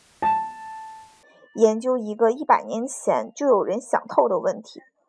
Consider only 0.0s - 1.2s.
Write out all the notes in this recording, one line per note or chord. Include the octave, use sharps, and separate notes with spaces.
A5